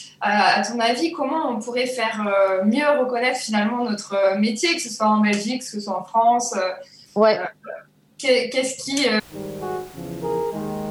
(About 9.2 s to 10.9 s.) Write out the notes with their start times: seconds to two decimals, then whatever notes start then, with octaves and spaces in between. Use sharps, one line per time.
9.31 G#2 D#3 G3
9.61 F#4 G#4
9.92 E2 C#3 F3
10.23 G#4 A#4
10.53 D#2 D#3 G#3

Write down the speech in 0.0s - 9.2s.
à, à, ton avis, comment on pourrait faire euh, mieux reconnaître finalement notre euh, métier, que ce soit en Belgique, que ce soit en France euh, Ouais. Qu'est-ce qui,